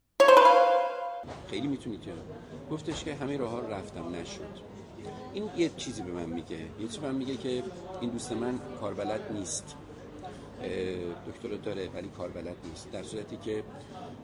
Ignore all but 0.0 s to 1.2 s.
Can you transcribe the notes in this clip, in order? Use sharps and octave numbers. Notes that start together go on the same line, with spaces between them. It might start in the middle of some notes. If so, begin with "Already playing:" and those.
C#5
C5
B4
F5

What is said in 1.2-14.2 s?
خیلی می‌تونید گفتش که همه راه ها رفتم نشد. این یه چیزی به من میگه. یه چیزی به من میگه که این دوست من کاربلد نیست. دکتر داره ولی کاربلد نیست. در صورتی که